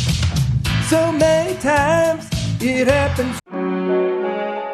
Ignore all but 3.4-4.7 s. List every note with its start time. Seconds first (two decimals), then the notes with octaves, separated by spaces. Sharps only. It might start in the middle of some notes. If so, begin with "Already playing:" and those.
3.51 F#3 A3 C#4 E4
3.86 F#4 B4 D#5 A5
4.21 G#3 E4 G#4 C#5 G#5
4.56 G#4 C#5 E5 A5